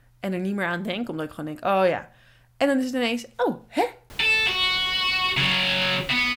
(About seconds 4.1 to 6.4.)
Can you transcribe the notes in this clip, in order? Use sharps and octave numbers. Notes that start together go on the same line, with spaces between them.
A4
F#4
C#3 F#3
B3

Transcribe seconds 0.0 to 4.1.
en er niet meer aan denk, omdat ik gewoon denk: oh ja. En dan is het ineens: oh, hè?